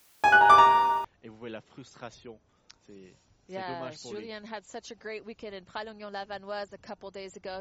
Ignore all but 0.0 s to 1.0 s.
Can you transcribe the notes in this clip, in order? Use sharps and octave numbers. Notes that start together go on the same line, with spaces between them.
G#5
F#6
A#5
D6
A#5